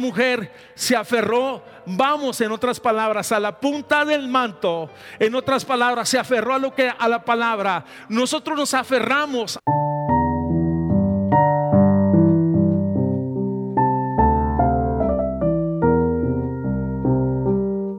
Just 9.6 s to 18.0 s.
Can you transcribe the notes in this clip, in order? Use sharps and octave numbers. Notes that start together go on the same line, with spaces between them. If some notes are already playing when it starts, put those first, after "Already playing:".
D3 A5
E2 A#5
E3
G2
D3 A#5
G2
E3
G2
C3
G3
C3 A5
D2 A5
C3 F5
C2 E5
D5
E5
E3 D5
E2 A#4
C3
C2
C3
G3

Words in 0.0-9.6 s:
mujer se aferró vamos, en otras palabras, a la punta del manto, en otras palabras, se aferró a lo que a la palabra. Nosotros nos aferramos